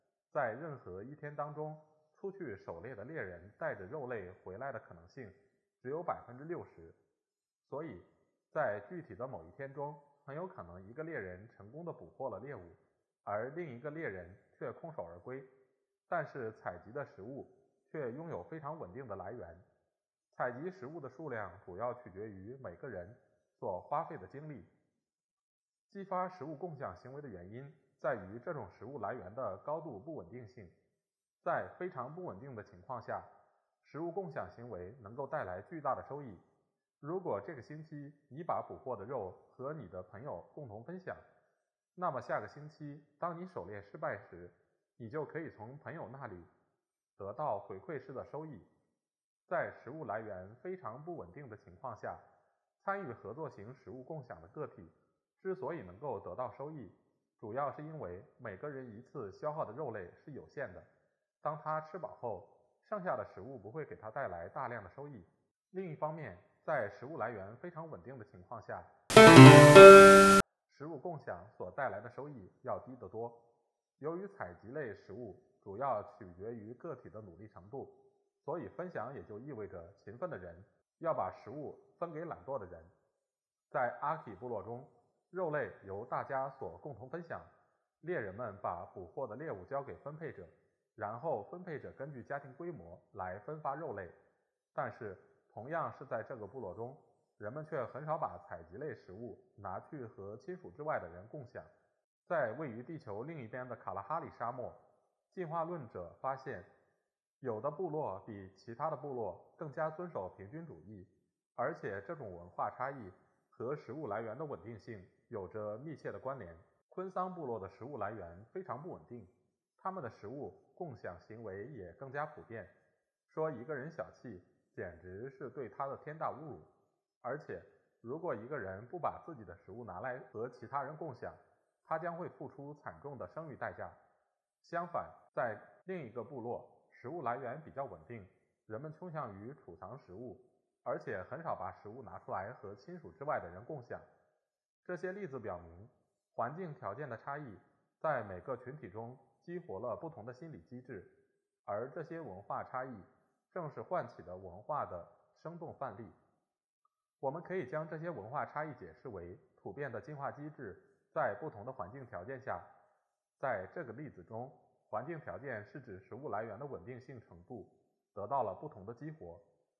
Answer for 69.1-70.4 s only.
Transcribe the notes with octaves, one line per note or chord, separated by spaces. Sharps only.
A3
E3
C3
D3
G3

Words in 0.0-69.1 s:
在任何一天当中，出去狩猎的猎人带着肉类回来的可能性只有百分之六十，所以。在具体的某一天中，很有可能一个猎人成功的捕获了猎物，而另一个猎人却空手而归。但是采集的食物却拥有非常稳定的来源。采集食物的数量主要取决于每个人所花费的精力。激发食物共享行为的原因在于这种食物来源的高度不稳定性。在非常不稳定的情况下，食物共享行为能够带来巨大的收益。如果这个星期你把捕获的肉和你的朋友共同分享，那么下个星期当你狩猎失败时，你就可以从朋友那里得到回馈式的收益。在食物来源非常不稳定的情况下，参与合作型食物共享的个体之所以能够得到收益，主要是因为每个人一次消耗的肉类是有限的。当他吃饱后，剩下的食物不会给他带来大量的收益。另一方面，在食物来源非常稳定的情况下，